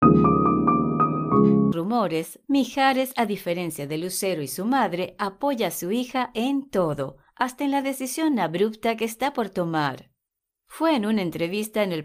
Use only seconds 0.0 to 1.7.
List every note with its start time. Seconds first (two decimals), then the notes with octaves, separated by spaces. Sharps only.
0.02 D#2 C#3 F3 G#3 D#6
0.24 D6
0.45 D6
0.67 D6
1.00 D#6
1.31 C#2 C#3 F3 G#3 C#6